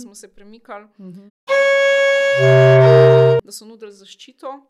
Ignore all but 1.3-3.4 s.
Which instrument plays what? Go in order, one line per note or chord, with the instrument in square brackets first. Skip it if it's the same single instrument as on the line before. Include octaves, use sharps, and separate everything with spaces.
[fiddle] C#5
[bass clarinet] C3
[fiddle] A#4